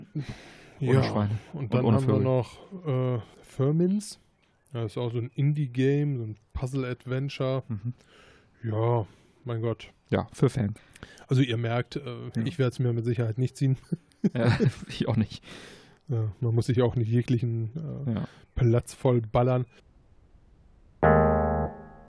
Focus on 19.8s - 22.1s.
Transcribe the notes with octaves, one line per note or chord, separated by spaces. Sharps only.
D#2 G#3 A3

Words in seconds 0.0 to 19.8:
ja, Schweine. und dann und haben wir noch äh, Das ist auch so ein Indie-Game, so ein Puzzle-Adventure. Mhm. Ja, mein Gott. Ja, für Fans. Also ihr merkt, äh, ja. ich werde es mir mit Sicherheit nicht ziehen. Ja, ich auch nicht. Ja, man muss sich auch nicht jeglichen äh, ja. Platz voll ballern.